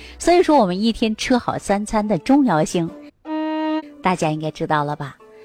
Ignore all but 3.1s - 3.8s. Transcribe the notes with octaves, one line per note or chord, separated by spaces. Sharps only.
D#4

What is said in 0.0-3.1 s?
所以说，我们一天吃好三餐的重要性，